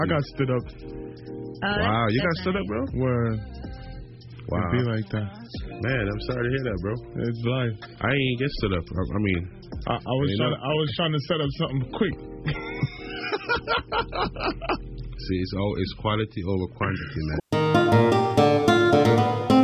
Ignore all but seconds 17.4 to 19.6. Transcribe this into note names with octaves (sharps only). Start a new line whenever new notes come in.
D#3
F4
A#2
G4
D3
F4
D3
A#2
B3
C4